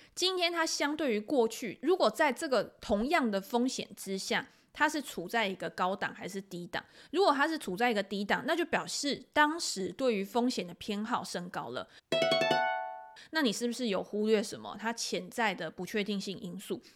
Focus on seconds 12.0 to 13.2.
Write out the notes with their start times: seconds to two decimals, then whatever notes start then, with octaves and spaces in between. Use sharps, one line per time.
12.12 E5
12.22 F#5
12.31 C#6
12.41 A5
12.51 F#5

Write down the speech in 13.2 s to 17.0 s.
那你是不是有忽略什么？它潜在的不确定性因素，